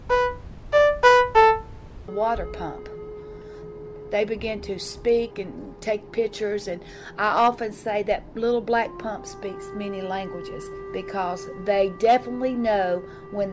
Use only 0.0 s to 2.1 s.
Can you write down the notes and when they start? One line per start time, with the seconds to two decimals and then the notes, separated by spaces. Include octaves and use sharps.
0.10 B4
0.73 D5
1.04 B4
1.35 A4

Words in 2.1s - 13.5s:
water pump, they begin to speak and take pictures. And I often say that little black pump speaks many languages because they definitely know when